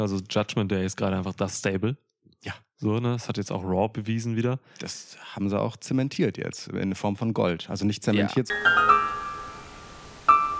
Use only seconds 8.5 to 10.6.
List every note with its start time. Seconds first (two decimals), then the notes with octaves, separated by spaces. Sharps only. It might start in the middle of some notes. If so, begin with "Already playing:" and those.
Already playing: G#6 A#6
8.65 F6 G6
8.77 D#6 F6
8.89 D6 E6
10.29 D6 E6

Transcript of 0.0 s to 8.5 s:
Also Judgment Day ist gerade einfach das Stable. Ja. So, ne? Das hat jetzt auch Raw bewiesen wieder. Das haben sie auch zementiert jetzt in Form von Gold. Also nicht zementiert, Ja.